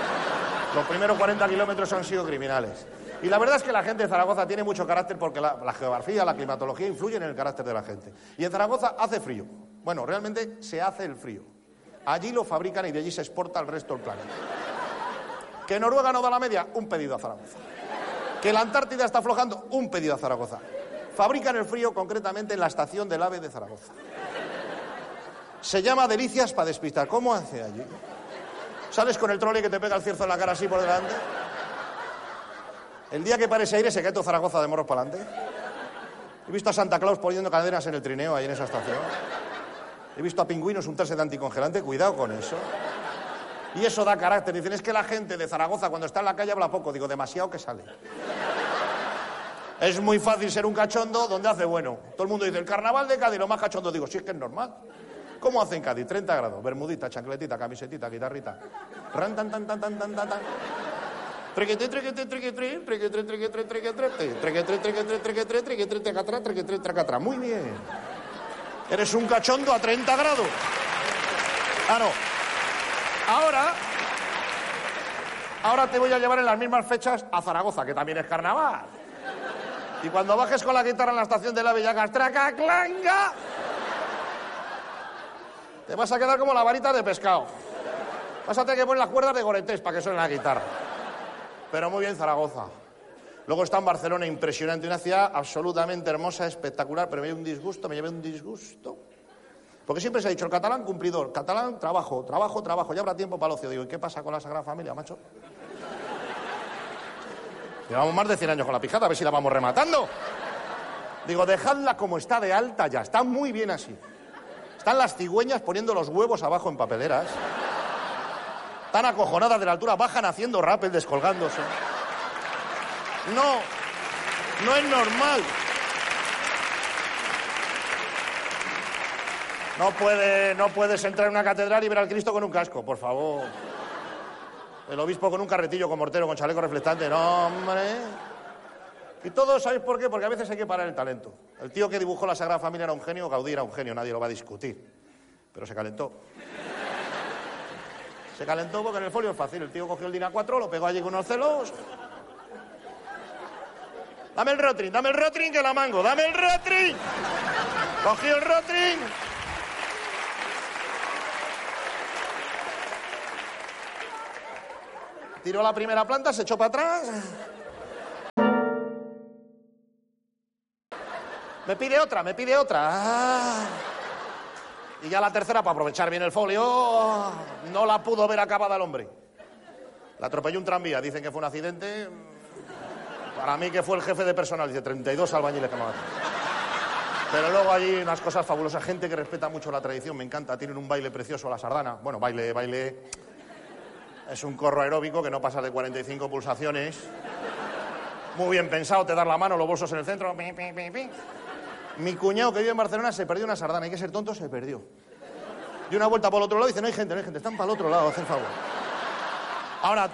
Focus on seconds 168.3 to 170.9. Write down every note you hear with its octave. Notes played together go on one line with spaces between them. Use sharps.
A3 B3 A#4 D5 A#5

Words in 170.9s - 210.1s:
Me pide otra, me pide otra. Ah. Y ya la tercera, para aprovechar bien el folio, no la pudo ver acabada el hombre. La atropelló un tranvía, dicen que fue un accidente. Para mí que fue el jefe de personal, dice 32 albañiles que me Pero luego hay unas cosas fabulosas, gente que respeta mucho la tradición, me encanta, tienen un baile precioso la sardana. Bueno, baile, baile. Es un corro aeróbico que no pasa de 45 pulsaciones. Muy bien pensado, te dar la mano, los bolsos en el centro. Mi cuñado que vive en Barcelona se perdió una sardana, hay que ser tonto, se perdió. Y una vuelta por el otro lado y dice, no hay gente, no hay gente, están para el otro lado, hacen favor. Ahora,